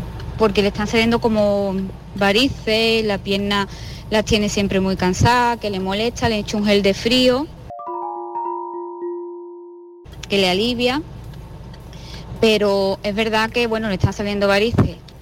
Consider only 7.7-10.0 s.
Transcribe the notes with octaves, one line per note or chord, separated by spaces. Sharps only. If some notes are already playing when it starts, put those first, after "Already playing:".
Already playing: D5 F5
D6
F4 B5
A#5
G#5
F4
A#5
F4 B5
F4
F4